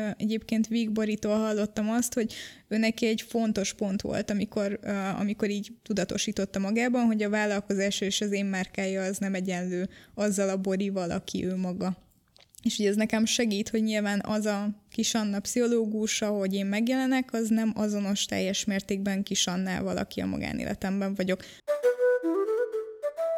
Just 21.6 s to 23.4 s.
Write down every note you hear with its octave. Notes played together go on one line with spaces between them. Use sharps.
D5
B4
B4
E4
G4
A4
B4
A4
D5
E5